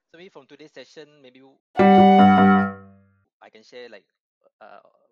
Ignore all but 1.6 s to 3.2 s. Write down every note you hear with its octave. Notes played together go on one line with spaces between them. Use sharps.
G3 F#5
G3
G2
G2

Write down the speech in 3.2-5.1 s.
I can share like uh,